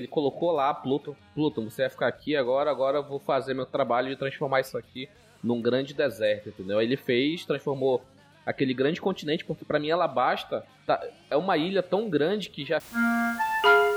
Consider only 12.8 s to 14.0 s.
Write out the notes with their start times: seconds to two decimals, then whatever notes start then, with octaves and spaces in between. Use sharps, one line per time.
12.93 A#3
13.39 A5
13.64 G#4 F5 B5 F6